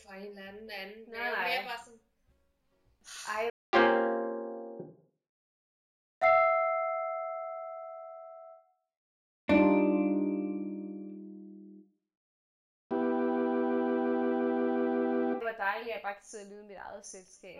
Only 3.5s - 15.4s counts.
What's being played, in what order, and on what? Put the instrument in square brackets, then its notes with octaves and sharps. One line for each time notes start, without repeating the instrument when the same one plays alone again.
[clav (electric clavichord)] A#3 C4 C#4 F4 G4
[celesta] E5 F#5 E6 C7
[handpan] G3 D#4 F4 [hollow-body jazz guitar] D4
[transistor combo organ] B3 E4 G4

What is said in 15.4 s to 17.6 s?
hvor dejligt, at jeg bare kan sidde og lyde mit eget selskab.